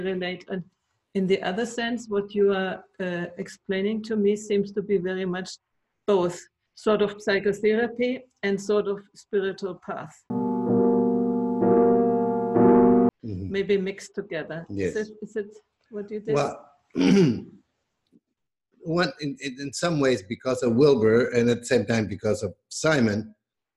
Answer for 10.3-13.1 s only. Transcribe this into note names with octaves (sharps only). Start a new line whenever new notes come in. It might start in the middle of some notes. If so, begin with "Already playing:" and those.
Already playing: B2 G3 A#3
B2 G3 A#3
B2 G3 A#3
B2 G3 A#3